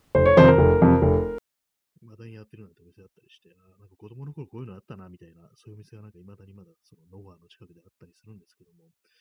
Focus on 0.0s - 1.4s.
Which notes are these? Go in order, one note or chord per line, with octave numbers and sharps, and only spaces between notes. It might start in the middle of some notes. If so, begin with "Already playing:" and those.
F1 C5
C#5
F2 C3 D#3 C5
A#4
F1
F2 C3
F1